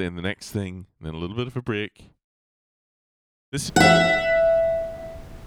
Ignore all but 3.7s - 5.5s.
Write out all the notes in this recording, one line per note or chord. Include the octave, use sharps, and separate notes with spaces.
E5 F#5